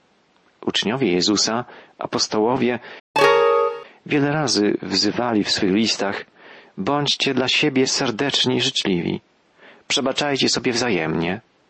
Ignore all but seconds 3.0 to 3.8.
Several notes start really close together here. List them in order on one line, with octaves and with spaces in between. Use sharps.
A5 C#5 G#4 A#4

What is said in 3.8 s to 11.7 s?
wiele razy wzywali w swych listach Bądźcie dla siebie serdeczni i życzliwi. Przebaczajcie sobie wzajemnie.